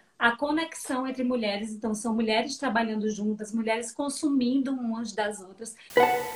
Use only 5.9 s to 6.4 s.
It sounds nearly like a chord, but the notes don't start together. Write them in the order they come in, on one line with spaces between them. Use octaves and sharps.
B4 F#5 A5